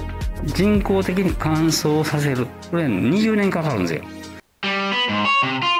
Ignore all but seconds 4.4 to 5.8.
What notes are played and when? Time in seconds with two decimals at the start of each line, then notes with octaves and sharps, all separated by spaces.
4.64 G3
4.92 B3
5.09 G#2
5.25 C#5
5.43 C3
5.63 F4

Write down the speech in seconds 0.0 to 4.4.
人工的に乾燥させる。これ20年かかるんですよ。